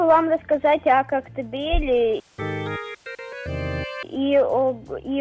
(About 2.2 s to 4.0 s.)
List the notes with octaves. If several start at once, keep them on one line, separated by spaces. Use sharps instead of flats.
G#2 D#3 G4 A4
G#4 A#4
A#4 C5
A#4 C5
B4 C#5
E2 C3 D#3 C5 D5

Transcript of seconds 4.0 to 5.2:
и о, и